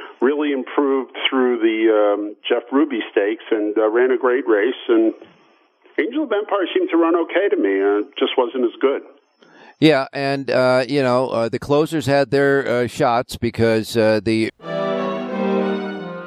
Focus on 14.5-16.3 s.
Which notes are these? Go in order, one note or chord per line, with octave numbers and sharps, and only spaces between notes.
E3 G3 B3 E4 D5
C#5
G3 A#3 D#4 C5
F#5
F3